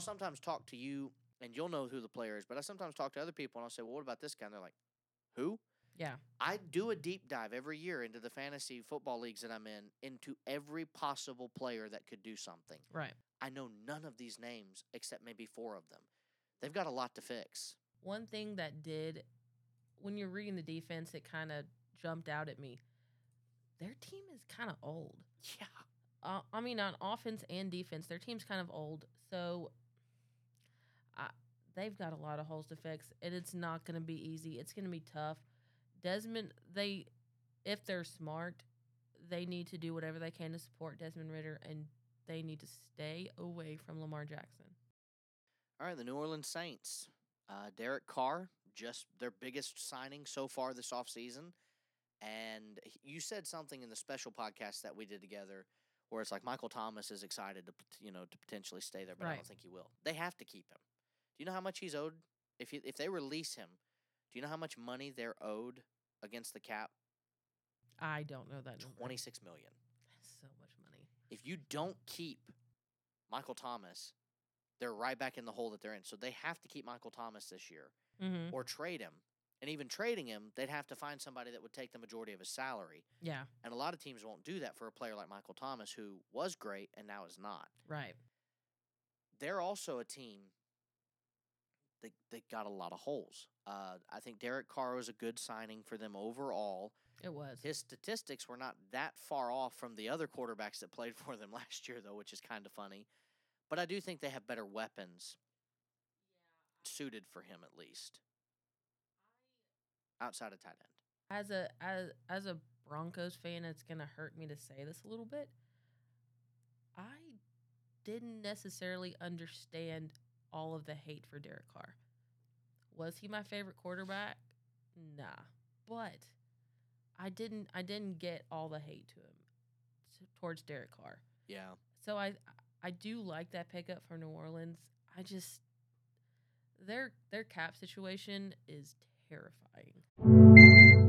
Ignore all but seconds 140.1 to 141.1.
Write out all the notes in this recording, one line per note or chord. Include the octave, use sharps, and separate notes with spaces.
G2 B2 A3
C7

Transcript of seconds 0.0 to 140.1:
sometimes talk to you and you'll know who the player is, but I sometimes talk to other people and I'll say, "Well, what about this guy?" And they're like, "Who?" yeah, I do a deep dive every year into the fantasy football leagues that I'm in, into every possible player that could do something. right. I know none of these names except maybe four of them. They've got a lot to fix. One thing that did, when you're reading the defense, it kind of jumped out at me. Their team is kind of old. Yeah. Uh, I mean, on offense and defense, their team's kind of old. So I, they've got a lot of holes to fix, and it's not going to be easy. It's going to be tough. Desmond, they, if they're smart, they need to do whatever they can to support Desmond Ridder, and they need to stay away from Lamar Jackson. All right, the New Orleans Saints. Uh, Derek Carr, just their biggest signing so far this offseason. And you said something in the special podcast that we did together where it's like Michael Thomas is excited to, you know, to potentially stay there, but I don't think he will. They have to keep him. Do you know how much he's owed? If, he, if they release him, do you know how much money they're owed against the cap? I don't know that number. 26 million. That's so much money. if you don't keep Michael Thomas, they're right back in the hole that they're in. So they have to keep Michael Thomas this year Mm-hmm. or trade him. And even trading him, they'd have to find somebody that would take the majority of his salary. Yeah, And a lot of teams won't do that for a player like Michael Thomas, who was great and now is not. right. They're also a team that they got a lot of holes. Uh, I think Derek Carr was a good signing for them overall. It was. His statistics were not that far off from the other quarterbacks that played for them last year, though, which is kind of funny. But I do think they have better weapons suited for him, at least outside of tight end. as a as as a Broncos fan, it's gonna hurt me to say this a little bit. I didn't necessarily understand all of the hate for Derek Carr. Was he my favorite quarterback? Nah, but I didn't I didn't get all the hate to him t- towards Derek Carr. Yeah, So I I do like that pickup for New Orleans. I just their their cap situation is terrifying.